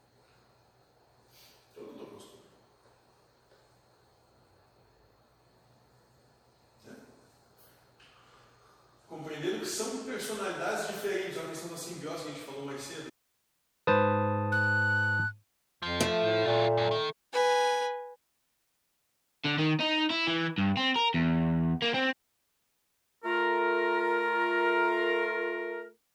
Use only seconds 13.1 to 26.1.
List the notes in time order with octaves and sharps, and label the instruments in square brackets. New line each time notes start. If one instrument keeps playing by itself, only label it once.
[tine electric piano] G#2 A5 D#6 [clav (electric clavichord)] B4 C5
[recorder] F#6
[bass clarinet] F2 [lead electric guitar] F3
[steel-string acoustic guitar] A3
[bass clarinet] A2
[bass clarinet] A#2 [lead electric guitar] F#3 F4
[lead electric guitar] F#2
D#3
[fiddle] B4 G#5
[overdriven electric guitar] D3
D#3
D#4
E4
E3
G2
C4
A#4
E2
A#3
C4
[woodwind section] A3 F4 A#4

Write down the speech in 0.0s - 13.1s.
Toda a tua postura. Né? Compreendendo que são personalidades diferentes, a questão da simbiose que a gente falou mais cedo,